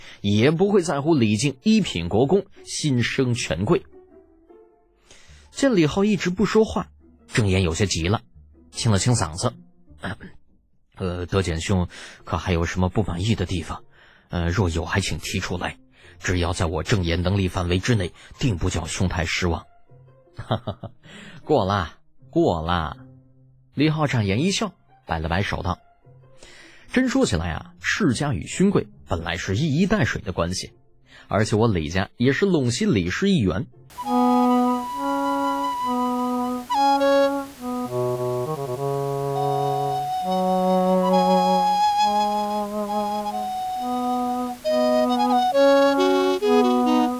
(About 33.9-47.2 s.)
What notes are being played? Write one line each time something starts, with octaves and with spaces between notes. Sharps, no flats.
B5
B3 G#5
B5
C#4
B3
C#4 G#5 B5
C#5
B3
B2
B2
D#3
C#3
B2
C#3
F#5
F#3
B5
G#5
G#3
G#5
G#5
F#5
B3
B3 D#5
F#5
G#5
G#5
F#5
C#4 C#5
F#4
B3 G#4
F#4
D#4